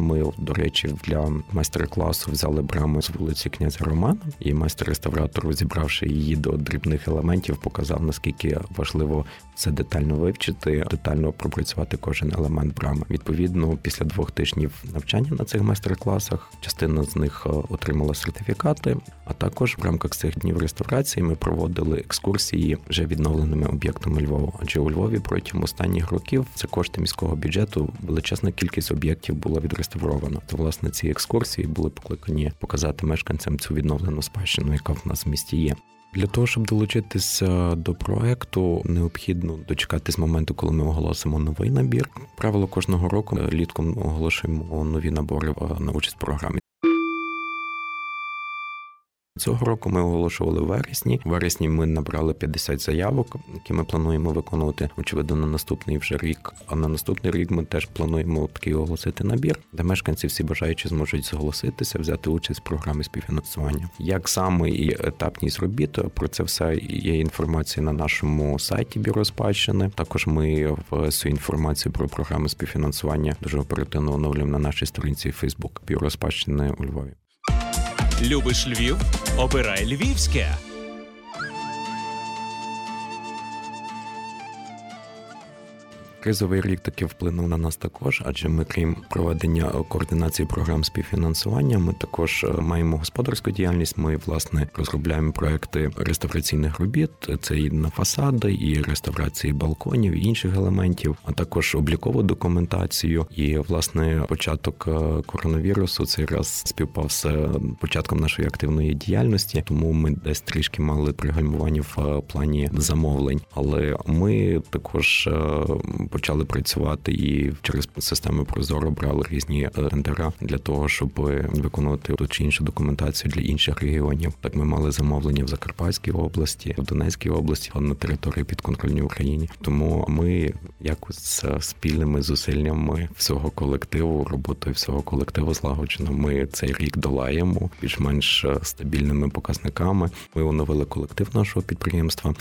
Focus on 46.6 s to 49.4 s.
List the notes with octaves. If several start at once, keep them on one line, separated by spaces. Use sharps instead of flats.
E4 D6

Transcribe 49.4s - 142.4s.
Цього року ми оголошували в вересні. В вересні ми набрали 50 заявок, які ми плануємо виконувати. Очевидно, на наступний вже рік. А на наступний рік ми теж плануємо такий оголосити набір, де мешканці всі бажаючі зможуть зголоситися, взяти участь в програмі співфінансування. Як саме і етапність робіт, про це все є інформація на нашому сайті сайті бюро спадщини. Також ми всю інформацію про програми співфінансування дуже оперативно оновлюємо на нашій сторінці Facebook бюро спадщини у Львові. Любиш Львів? Обирай Львівське. Кризовий рік таки вплинув на нас також, адже ми, крім проведення координації програм співфінансування, ми також е, маємо господарську діяльність. Ми власне розробляємо проекти реставраційних робіт. Це і на фасади, і реставрації балконів, і інших елементів, а також облікову документацію. І власне початок е, коронавірусу цей раз співпав з е, початком нашої активної діяльності, тому ми десь трішки мали пригальмування в плані замовлень. Але ми також працювати і через систему Прозоро брали різні е, тендера для того, щоб виконувати ту чи іншу документацію для інших регіонів. Так ми мали замовлення в Закарпатській області, в Донецькій області, на території підконтрольній Україні. Тому ми якось спільними зусиллями всього колективу, роботою всього колективу злагоджено. Ми цей рік долаємо більш-менш е, стабільними показниками. Ми оновили колектив нашого підприємства.